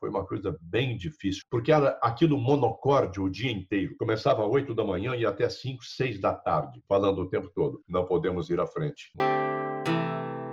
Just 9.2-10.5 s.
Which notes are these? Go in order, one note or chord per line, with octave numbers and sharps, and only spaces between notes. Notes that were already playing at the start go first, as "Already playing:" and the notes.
Already playing: D3 A3 C4 G4
C3 E3 A3